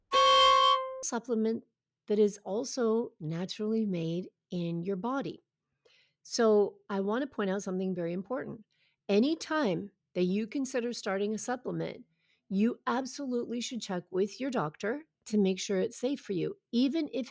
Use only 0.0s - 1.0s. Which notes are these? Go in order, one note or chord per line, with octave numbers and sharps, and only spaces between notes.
C5 C6 C#6